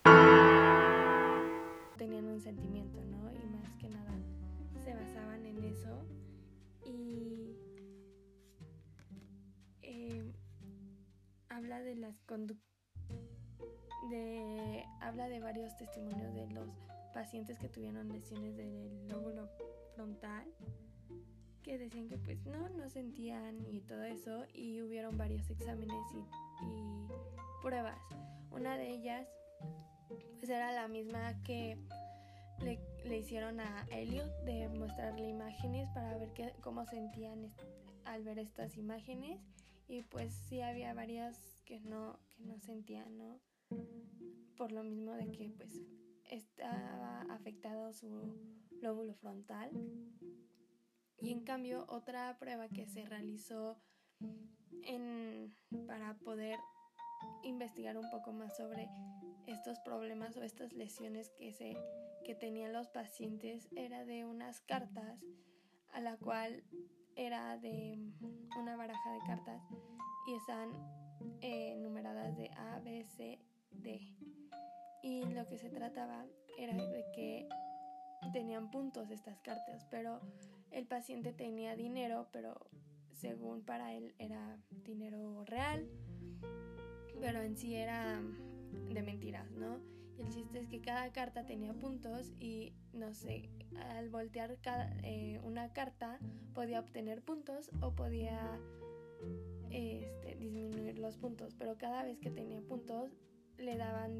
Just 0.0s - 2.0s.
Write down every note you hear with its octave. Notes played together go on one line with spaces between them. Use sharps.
F2 E3 A4 B5 C#6 F6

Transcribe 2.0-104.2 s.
tenían un sentimiento, ¿no? Y más que nada se basaban en eso. Y eh, habla de las conductas de habla de varios testimonios de los pacientes que tuvieron lesiones del lóbulo frontal que decían que pues no, no sentían y todo eso y hubieron varios exámenes y, pruebas. Una de ellas pues era la misma que le, le hicieron a Elliot de mostrarle imágenes para ver qué, cómo sentían al ver estas imágenes y pues sí había varias que no, que no sentían, ¿no? Por lo mismo de que pues estaba afectado su lóbulo frontal. Y en cambio otra prueba que se realizó en, para poder investigar un poco más sobre estos problemas o estas lesiones que, se, que tenían los pacientes era de unas cartas a la cual era de una baraja de cartas y están eh, numeradas de A, B, C, D. Y lo que se trataba era de que tenían puntos estas cartas, pero el paciente tenía dinero, pero según para él era dinero real, pero en sí era de mentiras, ¿no? Y el chiste es que cada carta tenía puntos y, no sé, al voltear cada, eh, una carta podía obtener puntos o podía este, disminuir los puntos, pero cada vez que tenía puntos le daban